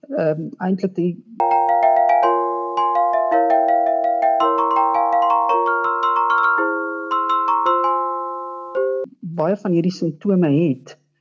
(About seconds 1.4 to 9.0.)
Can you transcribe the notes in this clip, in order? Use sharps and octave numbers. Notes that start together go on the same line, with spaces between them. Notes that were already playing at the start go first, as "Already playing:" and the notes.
Already playing: F4 A#4 C#5 F5 G5 G#5 A#5
G5 A#5
F5
E5 G5
F5
F5 G#5
F4 A#4 C#5 G#5 C6
G#5 C6
F5
E5
E4 A#4 C#5 F5
E5 G5
F5
E5
F5
E5 G5
E4 A#4 C#5 C6 E6
A#5 C#6
C6
G5 A#5
F5 G#5
F5
C6
A#5 C#6
F4 A#4 C#5 A#5 C#6
C#6 F6
C6 E6
C6 E6
A#5 C#6
C#6 F6
E6
C#6 F6
E4 G#4 C5
C6 E6
C6 E6
A#5 C#6
F4 C5 C6 E6
G#5 C6
G4 C5